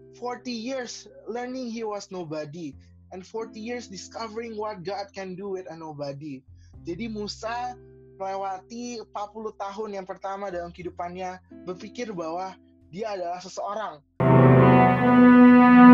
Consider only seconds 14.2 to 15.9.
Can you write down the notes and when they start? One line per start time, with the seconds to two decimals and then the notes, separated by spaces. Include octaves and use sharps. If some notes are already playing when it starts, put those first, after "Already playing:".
Already playing: E2 C3 F#3
14.28 A3
14.58 B3
15.02 B3
15.46 E2 B2 F#3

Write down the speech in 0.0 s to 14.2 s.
40 years learning he was nobody and 40 years discovering what God can do with a nobody. Jadi Musa melewati 40 tahun yang pertama dalam kehidupannya berpikir bahwa dia adalah seseorang,